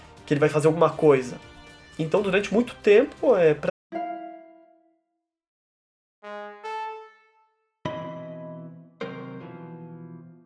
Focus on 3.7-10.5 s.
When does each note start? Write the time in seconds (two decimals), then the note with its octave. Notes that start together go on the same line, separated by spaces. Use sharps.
3.92 E4 F5
6.23 G#3
6.64 A4
7.85 B2 E3 C4 E4 D#5 B5
9.01 C3 D#3 F#3 C4 A#4 C5
9.40 B2 E3 F3